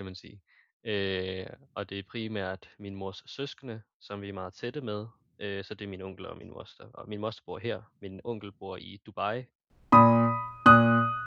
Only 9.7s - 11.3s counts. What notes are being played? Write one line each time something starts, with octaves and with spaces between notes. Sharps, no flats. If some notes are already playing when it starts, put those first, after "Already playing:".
A#2 B5 D#6
A#2 D#6 F#6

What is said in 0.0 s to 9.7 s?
man sige. Øh, og det er primært min mors søskende, som vi er meget tætte med. Øh, så det er min onkel og min moster. Og min moster bor her. Min onkel bor i Dubai,